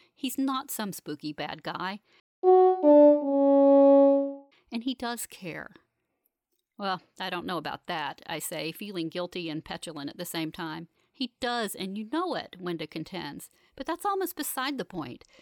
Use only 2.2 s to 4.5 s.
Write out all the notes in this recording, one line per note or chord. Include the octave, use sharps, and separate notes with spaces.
F#4
D4
C#4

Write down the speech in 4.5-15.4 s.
and he does care. Well, I don't know about that, I say, feeling guilty and petulant at the same time. He does, and you know it, Wenda contends. But that's almost beside the point.